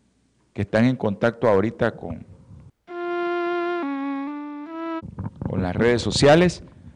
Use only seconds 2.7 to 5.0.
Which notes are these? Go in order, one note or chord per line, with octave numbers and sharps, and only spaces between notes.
F4
C#4
D4
E4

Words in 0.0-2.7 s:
están en contacto ahorita con,